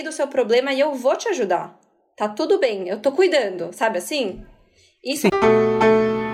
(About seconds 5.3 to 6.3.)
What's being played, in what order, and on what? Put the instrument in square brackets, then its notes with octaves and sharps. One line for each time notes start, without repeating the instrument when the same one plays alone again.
[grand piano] G4
B2 A3 A4
A3 A4